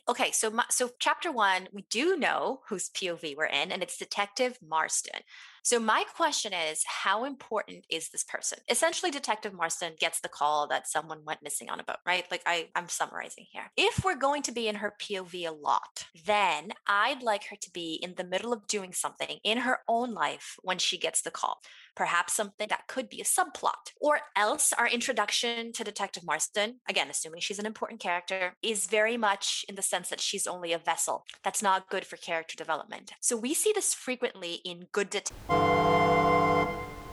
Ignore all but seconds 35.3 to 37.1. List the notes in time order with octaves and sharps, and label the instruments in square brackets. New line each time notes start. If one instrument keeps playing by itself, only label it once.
[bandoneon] G2 D3 E3 F5 C6